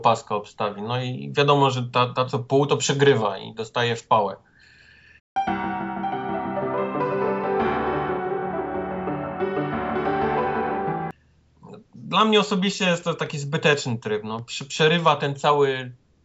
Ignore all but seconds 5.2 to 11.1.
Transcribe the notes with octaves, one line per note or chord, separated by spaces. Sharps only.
G5
C2 F#5
C2
C2
C2
G5
C3 F#5
C2
E5
C2
D5
C3
B4
G3 C5
D3
B4
G3
A4
G3
G3 G4
D2
F#4
D2
F#4
D3
F#3 F#4
F#3
G4
F#2
F#3 E4
F#2 F#4
F#2
D3
F#2
G3 F#4
D3
D2
D2
F#4
D3 G4
D2 A4
A4
D2 B4
D2 A4
G3 G4
E3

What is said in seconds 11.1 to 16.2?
Dla mnie osobiście jest to taki zbyteczny tryb, no. Prze- Przerywa ten cały